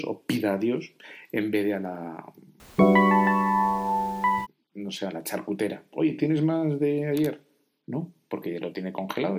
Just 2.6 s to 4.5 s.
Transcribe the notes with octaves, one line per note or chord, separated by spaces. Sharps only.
G3 D4 F#4 B4 E5 C#6
B5
A5
A5
B5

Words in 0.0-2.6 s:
o pida a Dios en vez de a la,